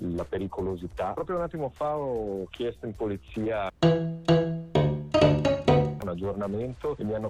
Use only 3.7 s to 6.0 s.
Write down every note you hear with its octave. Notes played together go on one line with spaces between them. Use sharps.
E3
E3
D2
D#4
D2 D4
C#4
D2 B3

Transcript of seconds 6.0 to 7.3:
un aggiornamento e mi hanno